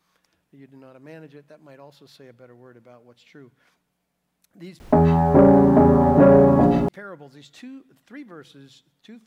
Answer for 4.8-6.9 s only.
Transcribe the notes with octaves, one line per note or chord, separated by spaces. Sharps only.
E2
C#3 G3 C#4
E2
C#3 G3 C#4
A#1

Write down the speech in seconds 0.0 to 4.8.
you didn't know how to manage it. That might also say a better word about what's true. These